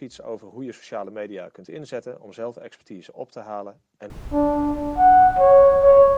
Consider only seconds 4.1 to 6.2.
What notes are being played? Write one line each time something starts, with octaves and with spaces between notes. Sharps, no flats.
D4
F#5
C#5
C#5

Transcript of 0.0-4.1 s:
iets over hoe je sociale media kunt inzetten om zelf expertise op te halen en